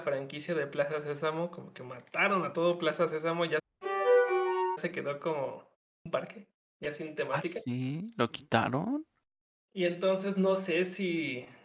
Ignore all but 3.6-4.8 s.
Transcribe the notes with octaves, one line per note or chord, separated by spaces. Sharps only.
G4 D5
B4
F#4 G5
A#5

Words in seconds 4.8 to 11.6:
se quedó como un parque, ya sin Ah, temática. sí, lo quitaron. Y entonces no sé si,